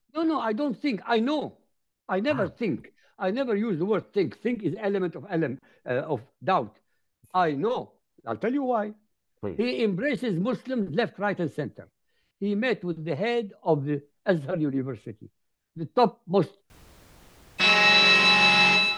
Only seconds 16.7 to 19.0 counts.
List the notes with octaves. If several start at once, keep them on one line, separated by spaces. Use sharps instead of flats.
F#3 G#3 E6